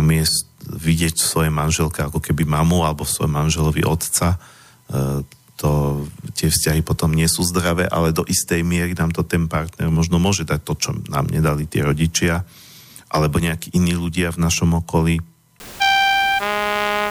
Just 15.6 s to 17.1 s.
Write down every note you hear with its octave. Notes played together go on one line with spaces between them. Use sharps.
G5
G#3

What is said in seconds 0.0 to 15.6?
miest vidieť svoje manželke ako keby mamu alebo svoj manželovi otca, to, tie vzťahy potom nie sú zdravé, ale do istej miery nám to ten partner možno môže dať to, čo nám nedali tie rodičia, alebo nejakí iní ľudia v našom okolí.